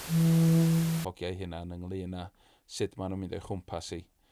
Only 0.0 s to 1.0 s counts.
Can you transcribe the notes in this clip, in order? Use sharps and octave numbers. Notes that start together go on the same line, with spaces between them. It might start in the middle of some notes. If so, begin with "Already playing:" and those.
E3